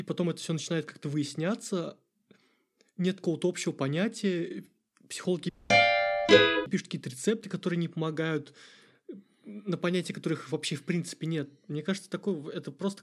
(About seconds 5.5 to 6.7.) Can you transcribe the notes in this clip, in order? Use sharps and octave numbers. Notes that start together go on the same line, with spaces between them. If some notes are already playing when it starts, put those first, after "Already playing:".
D5 F5 G5
E4 G#4 B4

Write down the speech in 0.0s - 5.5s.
потом это все начинает как-то выясняться, нет какого-то общего понятия, психологи